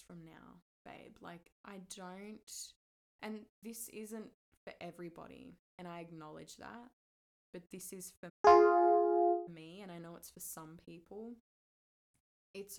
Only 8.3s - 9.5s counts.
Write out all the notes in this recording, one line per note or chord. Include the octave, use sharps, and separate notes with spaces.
F4 G#4